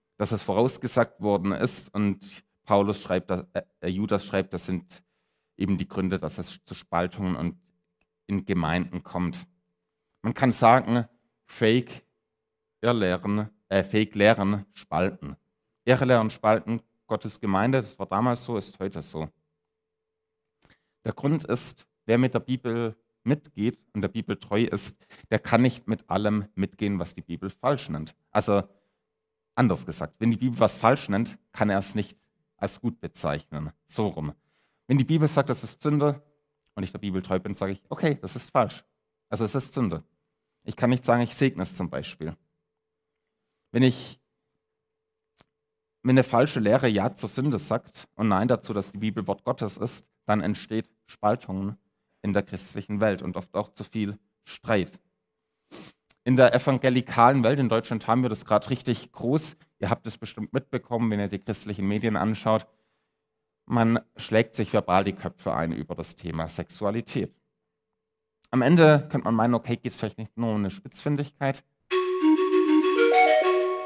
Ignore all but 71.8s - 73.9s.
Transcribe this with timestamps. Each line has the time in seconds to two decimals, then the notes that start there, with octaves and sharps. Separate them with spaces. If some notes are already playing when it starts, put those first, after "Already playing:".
71.91 F#4
72.21 D#4
72.36 F#4
72.51 F#4
72.67 D#4
72.81 F#4
72.97 A#4
73.12 F#5
73.27 D#5
73.42 F#4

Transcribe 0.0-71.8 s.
dass es vorausgesagt worden ist und Paulus schreibt, äh, Judas schreibt, das sind eben die Gründe, dass es zu Spaltungen und in Gemeinden kommt. Man kann sagen, Fake Irrlehren, äh, Fake Lehren spalten. Irrlehren spalten Gottes Gemeinde, das war damals so, ist heute so. Der Grund ist, wer mit der Bibel mitgeht und der Bibel treu ist, der kann nicht mit allem mitgehen, was die Bibel falsch nennt. Also Anders gesagt, wenn die Bibel was falsch nennt, kann er es nicht als gut bezeichnen. So rum. Wenn die Bibel sagt, das ist Sünde und ich der Bibel treu bin, sage ich, okay, das ist falsch. Also es ist Sünde. Ich kann nicht sagen, ich segne es zum Beispiel. Wenn ich wenn eine falsche Lehre Ja zur Sünde sagt und Nein dazu, dass die Bibel Wort Gottes ist, dann entsteht Spaltungen in der christlichen Welt und oft auch zu viel Streit. In der evangelikalen Welt in Deutschland haben wir das gerade richtig groß. Ihr habt es bestimmt mitbekommen, wenn ihr die christlichen Medien anschaut. Man schlägt sich verbal die Köpfe ein über das Thema Sexualität. Am Ende könnte man meinen, okay, geht es vielleicht nicht nur um eine Spitzfindigkeit?